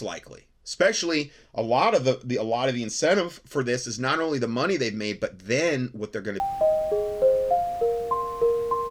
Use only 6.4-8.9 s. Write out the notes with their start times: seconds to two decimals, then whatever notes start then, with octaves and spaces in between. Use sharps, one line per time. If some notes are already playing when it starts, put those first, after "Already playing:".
Already playing: G5
6.61 D#5
6.92 G#4
7.22 C5
7.51 F5
7.81 A#4
8.11 C6
8.42 A#4
8.71 C6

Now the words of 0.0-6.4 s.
likely. Especially a lot of the, the a lot of the incentive for this is not only the money they've made, but then what they're going to